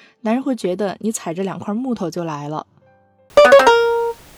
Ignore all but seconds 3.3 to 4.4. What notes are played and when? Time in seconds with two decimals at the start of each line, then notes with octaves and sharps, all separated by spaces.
3.37 D5
3.45 B3
3.52 C#5
3.59 C4
3.67 A#4